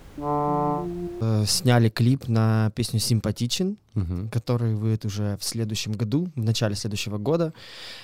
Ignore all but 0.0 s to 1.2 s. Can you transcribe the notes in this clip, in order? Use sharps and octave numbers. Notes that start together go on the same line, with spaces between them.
D3 D4
F3
F4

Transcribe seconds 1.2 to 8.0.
сняли клип на песню «Симпатичен», Мгм. который выйдет уже в следующем году, в начале следующего года.